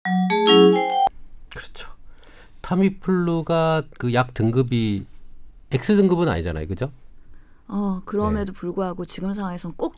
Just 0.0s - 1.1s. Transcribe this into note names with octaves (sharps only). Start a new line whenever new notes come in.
F#3
A3 G#4 A5
F#3 C#4 E4 G#4
C5 G5 G#5
F#5 G5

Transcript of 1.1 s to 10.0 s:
그렇죠. 타미플루가 그약 등급이 X 등급은 아니잖아요, 그죠? 어, 그럼에도 불구하고 지금 상황에선 꼭